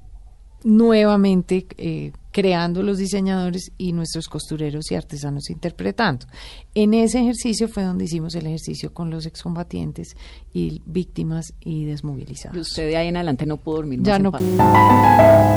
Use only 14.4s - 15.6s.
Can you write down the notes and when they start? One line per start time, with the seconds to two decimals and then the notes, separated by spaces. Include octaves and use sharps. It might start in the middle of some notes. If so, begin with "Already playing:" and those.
Already playing: G#2 F#3
14.59 G#2 A5
14.75 B5
14.89 B3 A5
15.04 G#5
15.19 G#2 E5